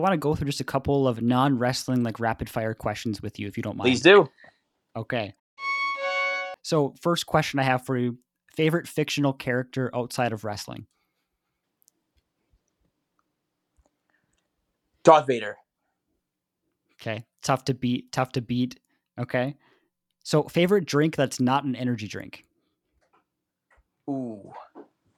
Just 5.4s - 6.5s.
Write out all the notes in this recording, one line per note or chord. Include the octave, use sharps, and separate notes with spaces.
C#6
C#5 F#5